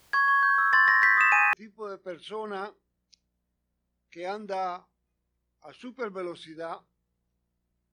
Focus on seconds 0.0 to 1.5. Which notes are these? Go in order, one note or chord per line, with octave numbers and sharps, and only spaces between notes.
C#6 G#6
C#6
G6
E6
C6 A6
C6 A#6
G6 B6
D#6 E7
G#5 D#7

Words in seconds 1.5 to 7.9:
tipo de persona que anda a super velocidad,